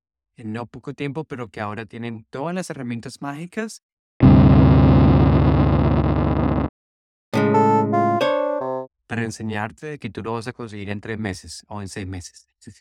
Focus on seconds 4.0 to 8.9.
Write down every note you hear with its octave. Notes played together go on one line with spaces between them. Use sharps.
D2 G2 C3
A2 C#3 G#3
A4
F4
D4 C5 C#5
C3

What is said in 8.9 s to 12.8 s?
para enseñarte que tú lo vas a conseguir en tres meses o en seis meses.